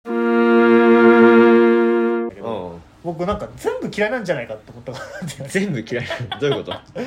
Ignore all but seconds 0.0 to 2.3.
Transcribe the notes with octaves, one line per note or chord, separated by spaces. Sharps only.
A#3 F4